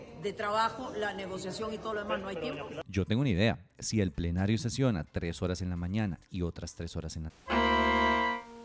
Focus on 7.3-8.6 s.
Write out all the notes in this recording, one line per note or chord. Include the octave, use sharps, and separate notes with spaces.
D2 A#3 E4 C5 B5